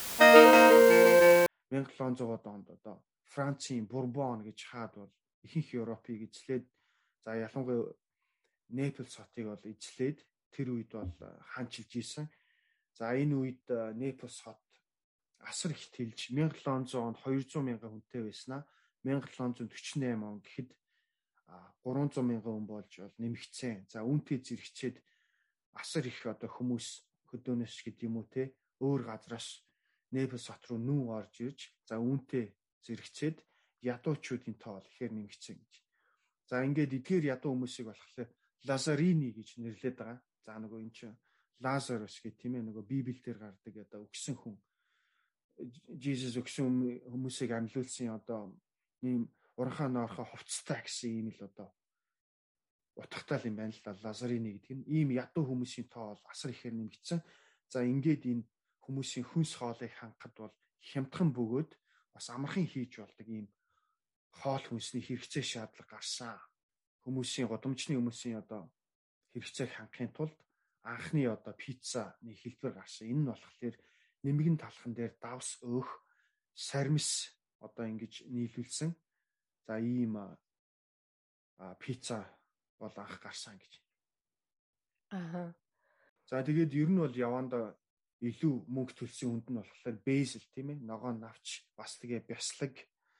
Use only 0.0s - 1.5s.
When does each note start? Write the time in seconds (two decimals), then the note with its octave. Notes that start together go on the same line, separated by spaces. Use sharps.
0.19 A#3 D#5
0.34 D#4 A#4
0.44 C5
0.53 A#3
0.70 A#3
0.86 F3
1.04 F3
1.21 F3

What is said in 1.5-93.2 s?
1700-аад онд одоо Францын Бурбон гэж хаад бол ихэнх Европыг эзлээд за ялангуяа Неаполс хотыг бол эзлээд тэр үед бол хаанчилж исэн. За энэ үед Неаполс хот асар их тэлж 1700 онд 200 мянган хүнтэй байснаа 1748 он гэхэд 300 мянган хүн болж бол нэмэгдсэн. За үүнтэй зэрэгцээд асар их одоо хүмүүс хөдөөнөөс гэдэг юм уу те өөр газраас Неаполс хот руу нүүн орж ирж за үүнтэй зэрэгцээд ядуучуудын тоо бол ихээр нэмэгдсэн гэж. За ингээд эдгээр ядуу хүмүүсийг болохоор Лазарини гэж нэрлэдэг байгаа. За нөгөө эн чинь Лазарус гэх тийм ээ нөгөө Библиэлд гардаг одоо өгсөн хүн. Jesus өгсөн хүмүүсийг амьлуулсан одоо ийм уранхаа ноорхоо хувцастай гэсэн ийм л одоо утгатай юм байна л да Лазарини гэдэг нь. Ийм ядуу хүмүүсийн тоо бол асар ихээр нэмэгдсэн. За ингээд энэ хүмүүсийн хүнс хоолыг хангахад бол хямдхан бөгөөд бас амархан хийж болдог ийм хоол хүнсний хэрэгцээ шаардлага гарсан. Хүмүүсийн годомжны хүмүүсийн одоо хэрэгцээг хангахын тулд анхны одоо пиццаны хэлбэр гарсан. Энэ нь болохоор нэмгэн талхан дээр давс өөх сармис одоо ингэж нийлүүлсэн. За ийм пицца бол анх гарсан гэж. Аа. За тэгээд ер нь бол яванда илүү мөнгө төлсөн хүнд нь болохоор бейсэл тийм ээ ногоо навч бас тэгээ бяслаг.